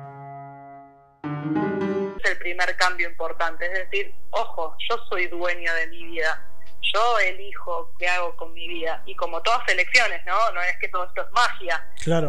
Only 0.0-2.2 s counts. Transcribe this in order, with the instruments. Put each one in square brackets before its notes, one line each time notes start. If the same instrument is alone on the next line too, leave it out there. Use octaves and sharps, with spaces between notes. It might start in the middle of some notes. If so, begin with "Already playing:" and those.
Already playing: [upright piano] C#3
D3
D#3
G#3
G3
G3